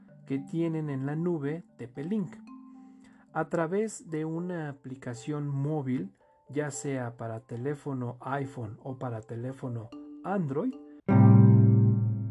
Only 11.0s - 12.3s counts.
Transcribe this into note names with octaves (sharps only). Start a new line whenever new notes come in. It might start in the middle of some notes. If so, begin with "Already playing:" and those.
A2 C3 G3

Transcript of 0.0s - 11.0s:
que tienen en la nube TP-Link. A través de una aplicación móvil, ya sea para teléfono iPhone o para teléfono Android,